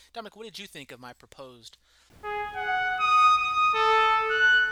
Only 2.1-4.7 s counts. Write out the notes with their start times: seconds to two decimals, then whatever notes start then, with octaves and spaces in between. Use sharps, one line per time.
2.24 G#4
2.56 F#5
2.99 D#6
3.38 D#6
3.74 A4
4.31 F#6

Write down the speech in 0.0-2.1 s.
Dominic, what did you think of my proposed